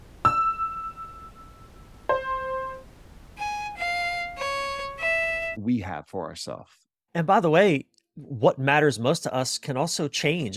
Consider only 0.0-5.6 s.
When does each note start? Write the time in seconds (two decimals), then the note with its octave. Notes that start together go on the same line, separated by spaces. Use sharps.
0.25 E6
2.09 C5
3.38 G#5
3.78 F5
4.39 C#5
5.00 E5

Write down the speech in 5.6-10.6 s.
we have for ourselves? And by the way, what matters most to us can also change